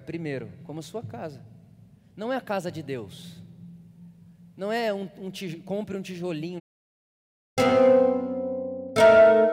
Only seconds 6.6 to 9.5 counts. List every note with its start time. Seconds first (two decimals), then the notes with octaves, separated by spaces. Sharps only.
7.58 F#2 B3 C4
8.96 A3 D#4 A#4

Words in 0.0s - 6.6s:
primeiro, como sua casa. Não é a casa de Deus. Não é um, um compre um tijolinho